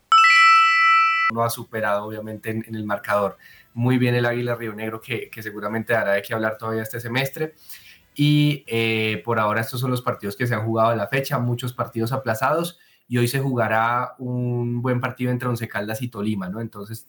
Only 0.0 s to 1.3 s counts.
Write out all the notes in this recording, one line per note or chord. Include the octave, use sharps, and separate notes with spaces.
E6
E7
B6
D7
B6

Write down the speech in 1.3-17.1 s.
no ha superado obviamente en, el marcador. Muy bien el Águila Río Negro que, que seguramente dará de qué hablar todavía este semestre. Y eh, por ahora estos son los partidos que se han jugado a la fecha, muchos partidos aplazados y hoy se jugará un buen partido entre Once Caldas y Tolima, ¿no? Entonces